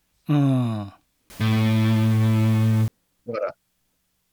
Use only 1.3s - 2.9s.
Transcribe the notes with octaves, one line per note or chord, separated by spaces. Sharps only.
A2